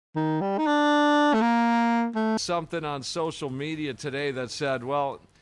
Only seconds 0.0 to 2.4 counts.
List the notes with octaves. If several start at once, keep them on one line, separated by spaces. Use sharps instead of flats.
D#3
G3
D#4
D4
A3
A#3
A3